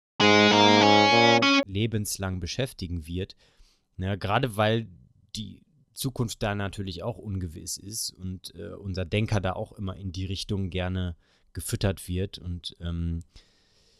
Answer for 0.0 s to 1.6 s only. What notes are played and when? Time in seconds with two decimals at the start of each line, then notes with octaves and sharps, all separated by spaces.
0.21 G#2 G#3
0.50 G#2 A#3
0.81 C#4
1.12 A#2
1.42 C#4